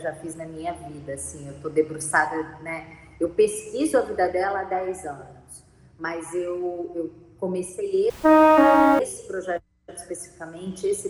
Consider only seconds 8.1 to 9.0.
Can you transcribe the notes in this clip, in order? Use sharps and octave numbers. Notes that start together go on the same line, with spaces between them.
D#4
C#4